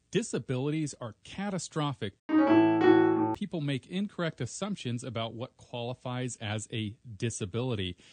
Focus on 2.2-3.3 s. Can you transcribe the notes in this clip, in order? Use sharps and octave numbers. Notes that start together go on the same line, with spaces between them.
D#4
C#4
A2 E3 E4
A2 E3 F#4
A2